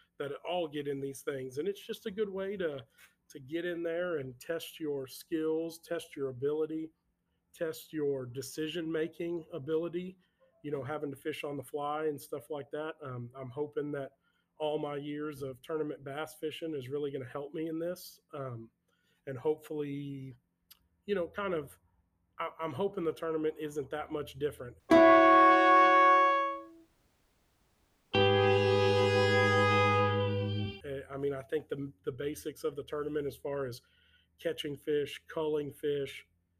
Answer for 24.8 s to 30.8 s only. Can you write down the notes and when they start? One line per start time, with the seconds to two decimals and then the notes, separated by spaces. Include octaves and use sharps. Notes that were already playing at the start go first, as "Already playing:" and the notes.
24.91 E4 F#4 C#5
28.15 G#2 G4 G#4 B4